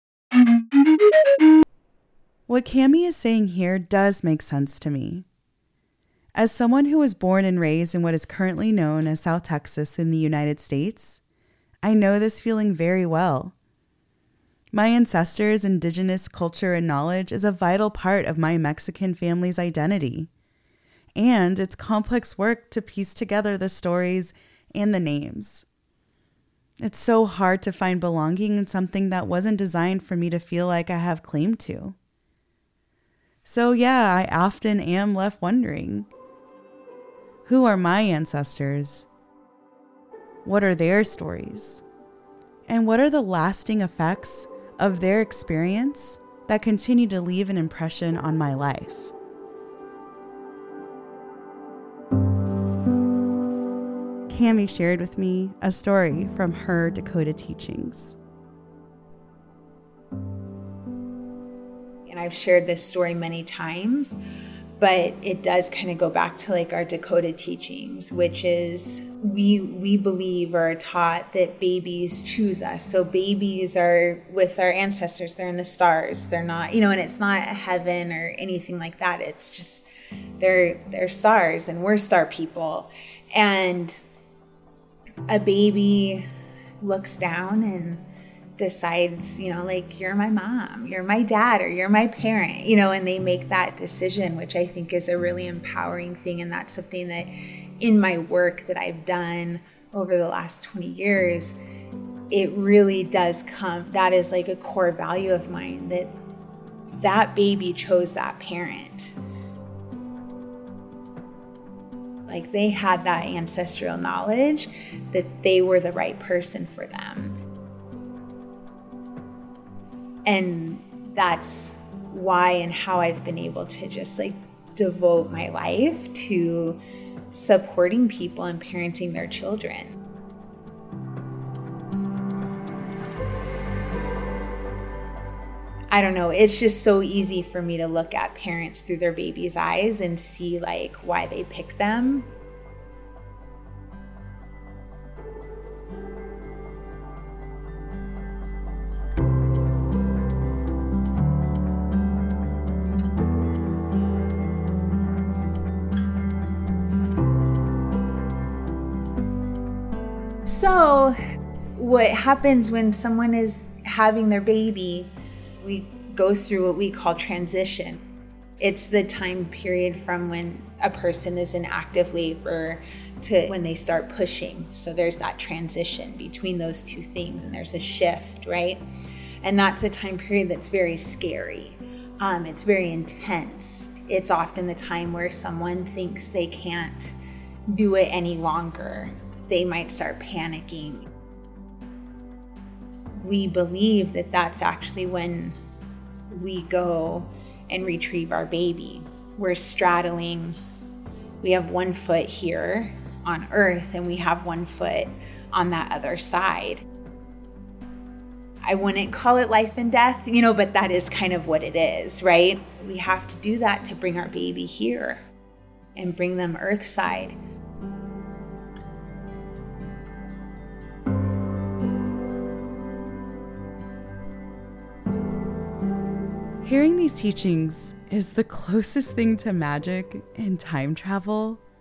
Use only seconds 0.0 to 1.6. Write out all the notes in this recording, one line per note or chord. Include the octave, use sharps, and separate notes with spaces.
B3
A#3
C#4
D#4
G#4
D#5
C#5
D#4